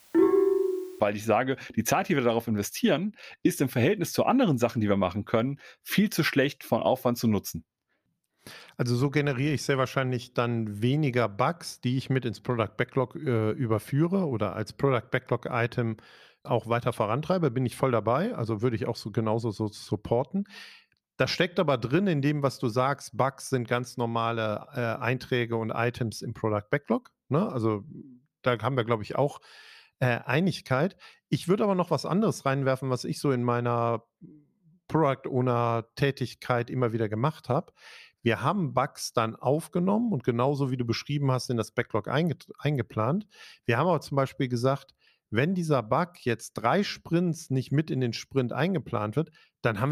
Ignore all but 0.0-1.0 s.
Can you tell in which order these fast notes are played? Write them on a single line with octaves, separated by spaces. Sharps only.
E4 F#4 G4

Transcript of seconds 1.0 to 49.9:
Weil ich sage, die Zeit, die wir darauf investieren, ist im Verhältnis zu anderen Sachen, die wir machen können, viel zu schlecht von Aufwand zu nutzen. Also so generiere ich sehr wahrscheinlich dann weniger Bugs, die ich mit ins Product Backlog äh, überführe oder als Product Backlog Item auch weiter vorantreibe. Bin ich voll dabei. Also würde ich auch so genauso so supporten. Das steckt aber drin in dem, was du sagst. Bugs sind ganz normale äh, Einträge und Items im Product Backlog. Ne? Also da haben wir, glaube ich, auch äh, Einigkeit. Ich würde aber noch was anderes reinwerfen, was ich so in meiner Product Owner Tätigkeit immer wieder gemacht habe. Wir haben Bugs dann aufgenommen und genauso wie du beschrieben hast, in das Backlog einge eingeplant. Wir haben aber zum Beispiel gesagt, wenn dieser Bug jetzt drei Sprints nicht mit in den Sprint eingeplant wird, dann haben